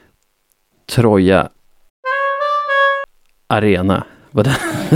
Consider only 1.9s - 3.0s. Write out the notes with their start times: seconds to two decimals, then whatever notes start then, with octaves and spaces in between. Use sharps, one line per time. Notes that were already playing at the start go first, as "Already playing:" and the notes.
2.05 C5
2.12 C#5
2.40 D5
2.68 C#5